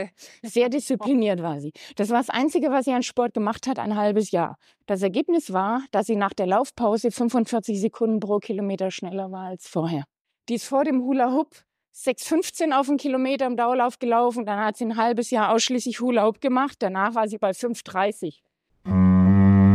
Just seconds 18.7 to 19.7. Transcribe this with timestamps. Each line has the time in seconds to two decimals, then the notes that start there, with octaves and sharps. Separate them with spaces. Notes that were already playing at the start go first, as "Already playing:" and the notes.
18.88 F#2
19.25 G2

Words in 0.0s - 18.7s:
Lang. Sehr diszipliniert war sie. Das war das Einzige, was sie an Sport gemacht hat, ein halbes Jahr. Das Ergebnis war, dass sie nach der Laufpause 45 Sekunden pro Kilometer schneller war als vorher. Die ist vor dem Hula Hoop 6,15 auf einen Kilometer im Dauerlauf gelaufen. Dann hat sie ein halbes Jahr ausschließlich Hula Hoop gemacht. Danach war sie bei 5,30.